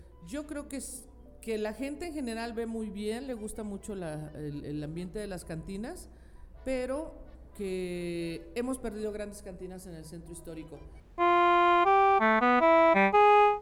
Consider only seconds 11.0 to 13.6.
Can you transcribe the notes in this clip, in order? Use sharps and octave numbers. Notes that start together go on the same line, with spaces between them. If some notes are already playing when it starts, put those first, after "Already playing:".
F4
G4
A3
B3
E4
G3
G#4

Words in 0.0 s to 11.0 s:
yo creo que es que la gente en general ve muy bien, le gusta mucho la- el, el ambiente de las cantinas, pero que hemos perdido grandes cantinas en el centro histórico.